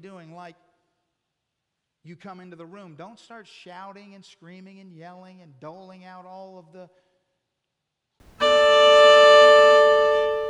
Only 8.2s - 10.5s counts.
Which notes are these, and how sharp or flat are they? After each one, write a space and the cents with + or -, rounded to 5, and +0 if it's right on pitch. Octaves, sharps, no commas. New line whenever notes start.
A4 +0 D5 +10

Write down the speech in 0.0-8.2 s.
doing, like you come into the room, don't start shouting and screaming and yelling and doling out all of the